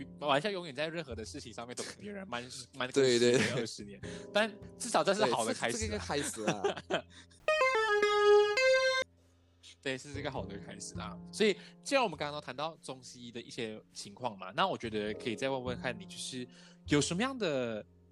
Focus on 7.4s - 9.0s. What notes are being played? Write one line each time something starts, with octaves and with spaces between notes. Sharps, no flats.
D#5
C5
A4
G#4
G#4
C5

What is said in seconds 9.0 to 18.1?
对，是这个好的开始啊。所以既然我们刚刚都谈到中西医的一些情况嘛，那我觉得可以再问问看你，就是有什么样的